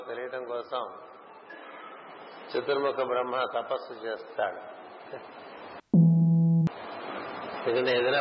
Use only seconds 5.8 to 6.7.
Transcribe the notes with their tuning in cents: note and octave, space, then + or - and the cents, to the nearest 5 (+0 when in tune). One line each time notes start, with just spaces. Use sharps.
E3 +10